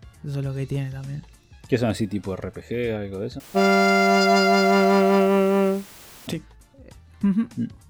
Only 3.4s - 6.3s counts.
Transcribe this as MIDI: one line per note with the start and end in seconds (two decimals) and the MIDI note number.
3.55 5.75 55
3.55 5.24 77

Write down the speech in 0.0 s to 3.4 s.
Eso es lo que tiene también. ¿Qué son así tipo RPG, algo de eso?